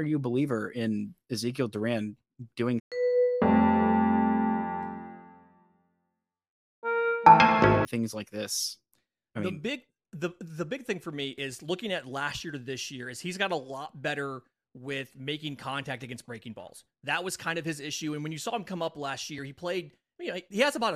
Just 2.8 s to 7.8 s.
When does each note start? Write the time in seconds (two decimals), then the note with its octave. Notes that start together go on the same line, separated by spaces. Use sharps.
2.92 B4
3.42 F2 G3 A3
6.84 A#4
7.26 E3 A3 A5
7.40 A#3 C5 G#5
7.62 G#1 C#4